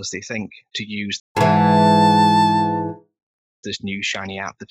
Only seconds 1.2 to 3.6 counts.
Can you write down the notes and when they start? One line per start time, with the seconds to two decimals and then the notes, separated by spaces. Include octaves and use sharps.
1.37 G#2 E3 A5